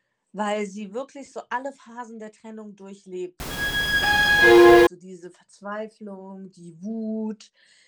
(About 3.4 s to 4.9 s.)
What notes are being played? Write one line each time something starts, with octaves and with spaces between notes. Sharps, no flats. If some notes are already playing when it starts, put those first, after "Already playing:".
G#6
G#5
F4 A#4 B4